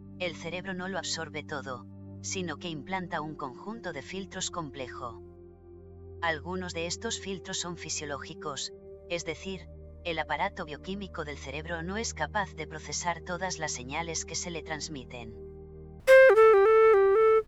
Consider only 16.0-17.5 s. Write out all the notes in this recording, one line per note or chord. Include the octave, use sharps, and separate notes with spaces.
C5
G4
A4
G4
A4
G4
A4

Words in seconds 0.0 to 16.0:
el cerebro no lo absorbe todo, sino que implanta un conjunto de filtros complejo. Algunos de estos filtros son fisiológicos, es decir, el aparato bioquímico del cerebro no es capaz de procesar todas las señales que se le transmiten